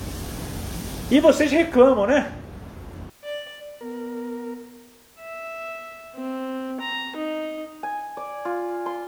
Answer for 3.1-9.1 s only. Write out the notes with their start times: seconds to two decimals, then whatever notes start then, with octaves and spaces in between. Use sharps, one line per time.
3.25 D5
3.81 B3 A#4
5.20 E5
6.15 C4
6.80 A#5
7.16 D#4
7.83 G#5
8.17 D5
8.45 F4
8.86 C6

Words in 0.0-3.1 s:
E vocês reclamam, né?